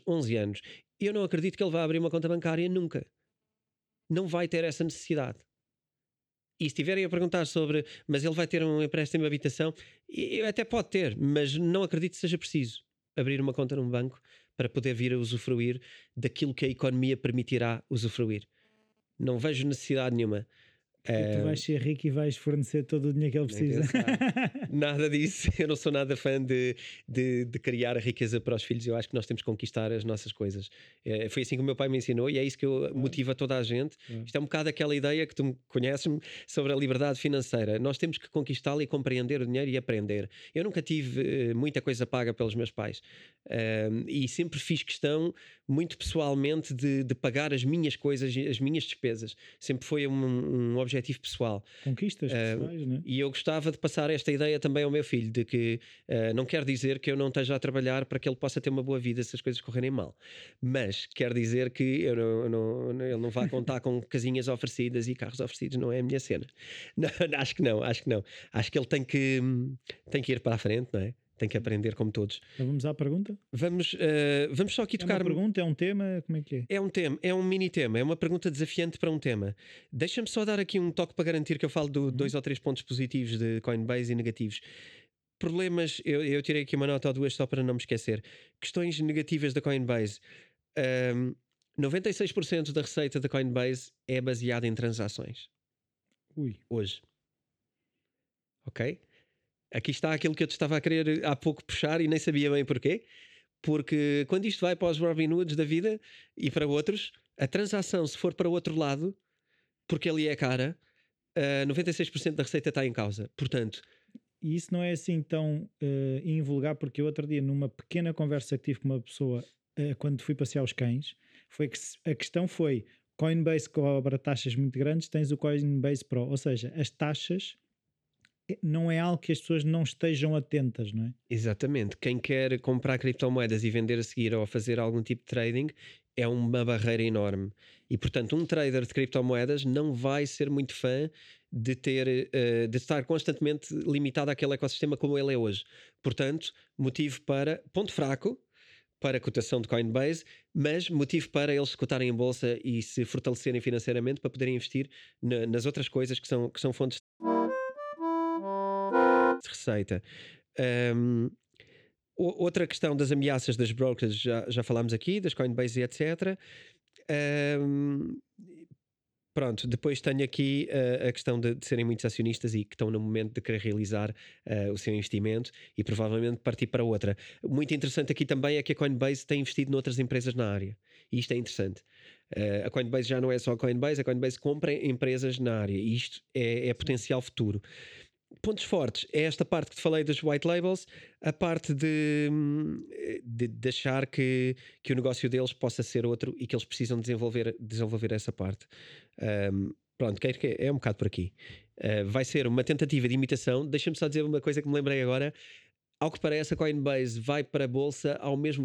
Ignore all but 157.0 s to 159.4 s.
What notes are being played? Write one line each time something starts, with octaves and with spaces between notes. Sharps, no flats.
G3 A#3 E4
C5
D5
E4
G3
C4 F4 A#4 B4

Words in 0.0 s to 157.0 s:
11 anos, eu não acredito que ele vá abrir uma conta bancária nunca. Não vai ter essa necessidade. E se estiverem a perguntar sobre, mas ele vai ter um empréstimo de habitação, eu até pode ter, mas não acredito que seja preciso abrir uma conta num banco para poder vir a usufruir daquilo que a economia permitirá usufruir. Não vejo necessidade nenhuma. Porque tu vais ser rico e vais fornecer todo o dinheiro que ele precisa. Nada disso. Eu não sou nada fã de, de, de criar a riqueza para os filhos. Eu acho que nós temos que conquistar as nossas coisas. É, foi assim que o meu pai me ensinou e é isso que eu motiva toda a gente. Claro. Isto é um bocado aquela ideia que tu me conheces-me sobre a liberdade financeira. Nós temos que conquistá-la e compreender o dinheiro e aprender. Eu nunca tive eh, muita coisa paga pelos meus pais Ahm, e sempre fiz questão, muito pessoalmente, de, de pagar as minhas coisas, as minhas despesas. Sempre foi um, um objetivo pessoal. Conquistas pessoais, né? E eu gostava de passar esta ideia também ao meu filho, de que eh, não quer dizer que eu não esteja a trabalhar para que ele possa ter uma boa vida se as coisas correrem mal, mas quer dizer que eu não, eu não- ele não vai contar com casinhas oferecidas e carros oferecidos, não é a minha cena. Não, acho que não, acho que não. Acho que ele tem que, hum, tem que ir para a frente, não é? Tem que aprender como todos. Então vamos à pergunta? Vamos, uh, vamos só aqui É tocar. uma pergunta, é um tema, como é que é? É um tema, é um mini tema, é uma pergunta desafiante para um tema. Deixa-me só dar aqui um toque para garantir que eu falo de dois ou três pontos positivos de Coinbase e negativos. Problemas, eu, eu tirei aqui uma nota ou duas só para não me esquecer. Questões negativas da Coinbase. Um, 96% da receita da Coinbase é baseada em transações. Ui, Hoje. Ok? Aqui está aquilo que eu te estava a querer há pouco puxar e nem sabia bem porquê. Porque quando isto vai para os Robin Hoods da vida e para outros, a transação, se for para o outro lado, porque ali é cara, uh, 96% da receita está em causa. Portanto, E isso não é assim tão uh, invulgar, porque outro dia, numa pequena conversa que tive com uma pessoa, uh, quando fui passear os cães, foi que a questão foi: Coinbase cobra taxas muito grandes, tens o Coinbase Pro. Ou seja, as taxas eh, não é algo que as pessoas não estejam atentas, não é? Exatamente. Quem quer comprar criptomoedas e vender a seguir ou fazer algum tipo de trading é uma barreira enorme. E portanto, um trader de criptomoedas não vai ser muito fã de ter eh, de estar constantemente limitado àquele ecossistema como ele é hoje. Portanto, motivo para ponto fraco para a cotação de Coinbase, mas motivo para eles cotarem em bolsa e se fortalecerem financeiramente para poderem investir na- nas outras coisas que são, que são fontes